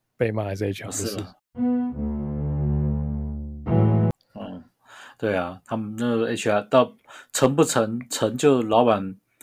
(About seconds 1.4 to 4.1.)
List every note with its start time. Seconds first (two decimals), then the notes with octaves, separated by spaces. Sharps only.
1.56 B3
1.95 D2
3.65 A2 E3 F#3 G#3